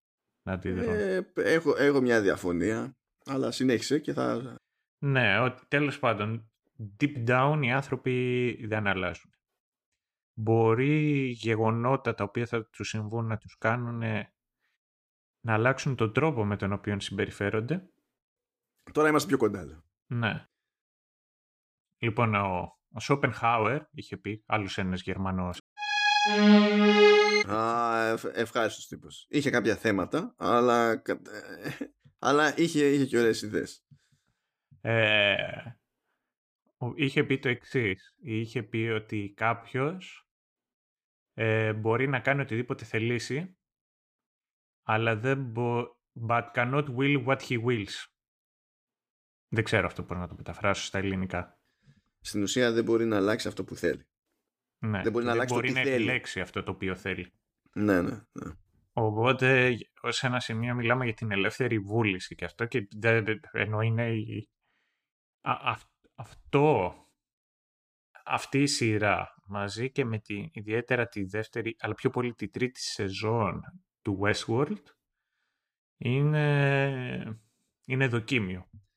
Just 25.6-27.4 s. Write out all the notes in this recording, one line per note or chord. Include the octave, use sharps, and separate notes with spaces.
G#5
G#3
G#4
C7